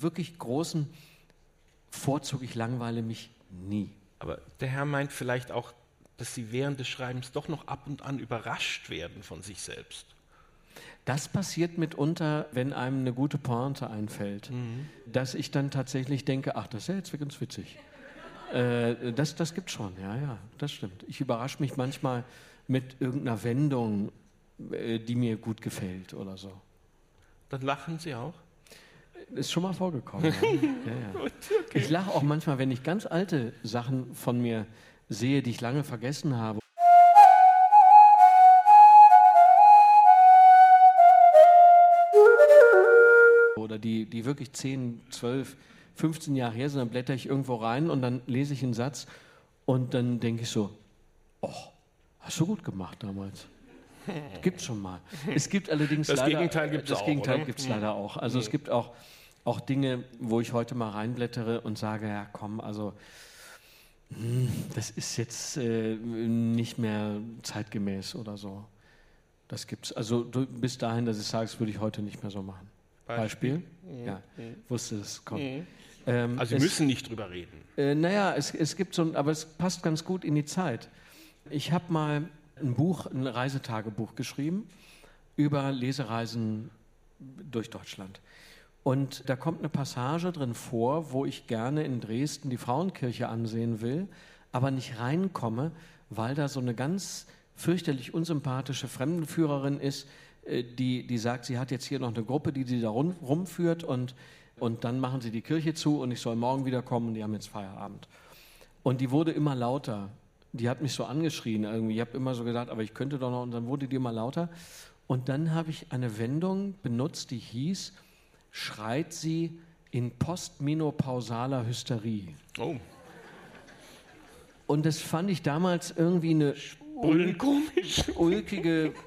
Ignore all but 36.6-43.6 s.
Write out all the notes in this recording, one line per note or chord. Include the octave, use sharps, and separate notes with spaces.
F5
G#5
F#5
G#5
F#5
G#5
F#5
G#5
F#5
F#5
F5
F#5
G#5
F#5
F5
F#5
F5
D#5
F5
F5
G#4
A#4
D5
D5
A#4
F#4
A#4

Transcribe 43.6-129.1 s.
oder die, die wirklich 10, 12, 15 Jahre her sind, dann blätter ich irgendwo rein und dann lese ich einen Satz und dann denke ich so, oh, hast du gut gemacht damals. Gibt schon mal. Es gibt allerdings das leider, Gegenteil gibt's das auch, Gegenteil gibt es leider auch. Also es gibt auch, auch Dinge, wo ich heute mal reinblättere und sage, ja komm, also hm, das ist jetzt äh, nicht mehr zeitgemäß oder so. Das gibt's. Also bis dahin, dass ich sage, das würde ich heute nicht mehr so machen. Beispiel? Beispiel? Mhm. Ja, mhm. wusste es kommt. Mhm. Ähm, also Sie müssen nicht drüber reden. Äh, naja, es, es gibt so ein, aber es passt ganz gut in die Zeit. Ich habe mal ein Buch, ein Reisetagebuch geschrieben über Lesereisen durch Deutschland. Und da kommt eine Passage drin vor, wo ich gerne in Dresden die Frauenkirche ansehen will, aber nicht reinkomme, weil da so eine ganz fürchterlich unsympathische Fremdenführerin ist, die, die sagt, sie hat jetzt hier noch eine Gruppe, die sie da rum, rumführt und, und dann machen sie die Kirche zu und ich soll morgen wiederkommen und die haben jetzt Feierabend. Und die wurde immer lauter. Die hat mich so angeschrien irgendwie. Ich habe immer so gesagt, aber ich könnte doch noch und dann wurde die immer lauter. Und dann habe ich eine Wendung benutzt, die hieß, schreit sie in postmenopausaler Hysterie. Oh. Und das fand ich damals irgendwie eine ulkige